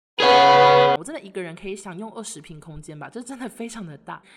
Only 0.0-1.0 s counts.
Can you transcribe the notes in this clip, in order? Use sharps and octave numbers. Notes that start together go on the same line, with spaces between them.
B3 G#4 C#5